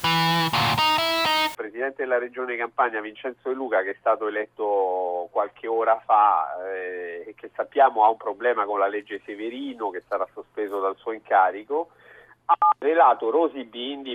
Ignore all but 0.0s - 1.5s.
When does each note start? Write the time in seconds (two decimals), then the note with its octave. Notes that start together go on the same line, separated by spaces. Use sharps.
0.04 E3
0.53 D2 A#2
0.79 D#4
0.98 E4
1.26 D#4